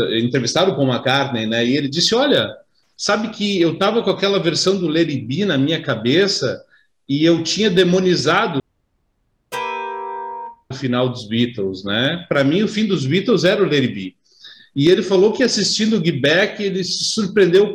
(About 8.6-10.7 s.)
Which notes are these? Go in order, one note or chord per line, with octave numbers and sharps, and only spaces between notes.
A#3 G4 B4 E5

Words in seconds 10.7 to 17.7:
o final dos Beatles, né? Para mim, o fim dos Beatles era o B. E ele falou que assistindo o Guiback, ele se surpreendeu